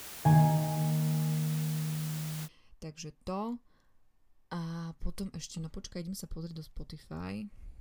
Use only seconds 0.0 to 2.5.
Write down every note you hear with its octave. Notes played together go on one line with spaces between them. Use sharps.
D#3 A#3 G#5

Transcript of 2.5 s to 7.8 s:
Takže to a potom ešte, no počkaj, idem sa pozrieť do Spotify